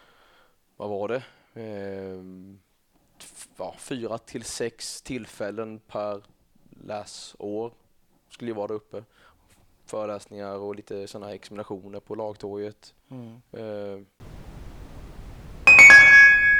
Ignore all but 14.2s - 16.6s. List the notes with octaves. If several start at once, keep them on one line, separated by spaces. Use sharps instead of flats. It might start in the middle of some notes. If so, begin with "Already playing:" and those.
D#7
C#7
G#6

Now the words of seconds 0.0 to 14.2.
vad var det? Eh, ja, fyra till sex tillfällen per läsår skulle ju vara där uppe. Föreläsningar och lite sådana här examinationer på lagtorget. Mm. Eh,